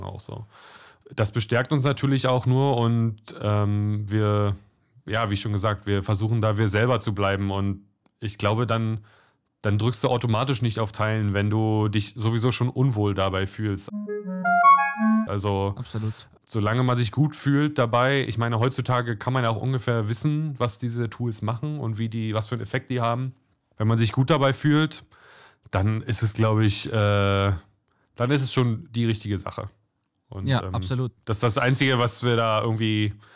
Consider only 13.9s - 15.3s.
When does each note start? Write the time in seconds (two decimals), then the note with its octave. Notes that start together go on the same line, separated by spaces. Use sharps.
13.91 G#3
14.08 G#4
14.23 F#3
14.44 F5
14.63 C#6
14.78 G#5
14.98 A3